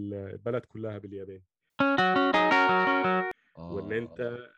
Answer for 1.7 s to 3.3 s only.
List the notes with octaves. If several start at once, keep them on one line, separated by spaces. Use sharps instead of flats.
C#4
F#3 F#4
C#4
F#3 D#4 G#4
C#4 F#4 A#4
F#3
C#4
F#3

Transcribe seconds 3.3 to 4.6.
آه. وان أنت